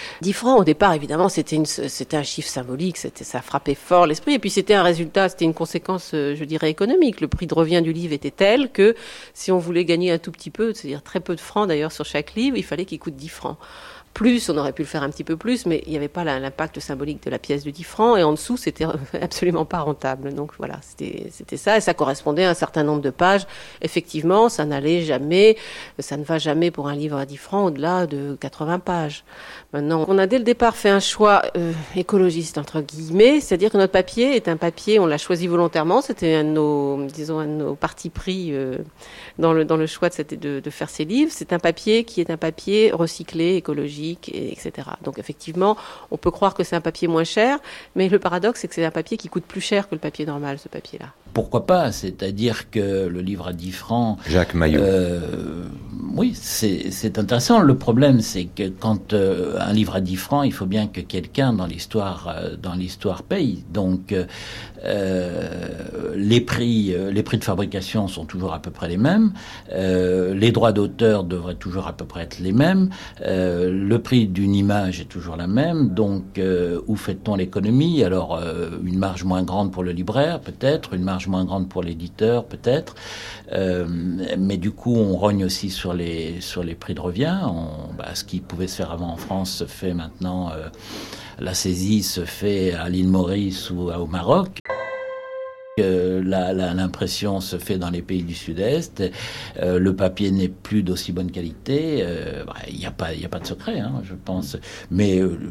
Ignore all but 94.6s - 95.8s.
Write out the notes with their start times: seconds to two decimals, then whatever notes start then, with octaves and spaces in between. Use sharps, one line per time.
94.65 C5 B6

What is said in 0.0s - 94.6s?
10 francs au départ, évidemment, c'était un chiffre symbolique, ça frappait fort l'esprit et puis c'était un résultat, c'était une conséquence, euh, je dirais économique. Le prix de revient du livre était tel que si on voulait gagner un tout petit peu, c'est-à-dire très peu de francs d'ailleurs sur chaque livre, il fallait qu'il coûte 10 francs plus, on aurait pu le faire un petit peu plus, mais il n'y avait pas l'impact symbolique de la pièce de 10 francs, et en dessous, c'était absolument pas rentable. Donc voilà, c'était ça, et ça correspondait à un certain nombre de pages. Effectivement, ça n'allait jamais, ça ne va jamais pour un livre à 10 francs au-delà de 80 pages. Maintenant, on a dès le départ fait un choix euh, écologiste, entre guillemets, c'est-à-dire que notre papier est un papier, on l'a choisi volontairement, c'était un de nos, disons, un de nos partis pris euh, dans, le, dans le choix de, de, de faire ces livres. C'est un papier qui est un papier recyclé, écologique, et, etc. Donc effectivement, on peut croire que c'est un papier moins cher, mais le paradoxe, c'est que c'est un papier qui coûte plus cher que le papier normal, ce papier-là. Pourquoi pas? C'est-à-dire que le livre à 10 francs... Jacques Maillot. Euh, oui, c'est intéressant. Le problème, c'est que quand euh, un livre à 10 francs, il faut bien que quelqu'un dans l'histoire euh, dans l'histoire paye. Donc les prix les prix de fabrication sont toujours à peu près les mêmes. Les droits d'auteur devraient toujours à peu près être les mêmes. le prix d'une image est toujours la même. Donc où fait-on l'économie? Alors une marge moins grande pour le libraire peut-être, une marge moins grande pour l'éditeur peut-être. mais du coup, on rogne aussi sur les sur les prix de revient. Bah, ce qui pouvait se faire avant en France se fait maintenant. Euh, la saisie se fait à l'île Maurice ou au Maroc.